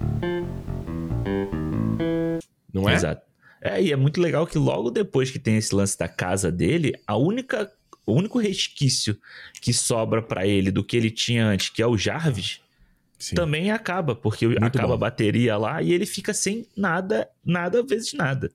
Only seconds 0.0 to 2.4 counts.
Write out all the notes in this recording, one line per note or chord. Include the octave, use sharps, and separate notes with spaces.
D1
F3
F1
F1
E2
A#1
G2
D#2
A1
E3